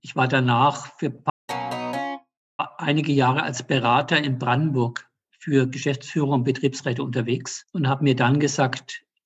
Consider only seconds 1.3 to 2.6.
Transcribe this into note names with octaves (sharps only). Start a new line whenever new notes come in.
B2 F#3 A#3 C#4
B3 D#4
C#4 F4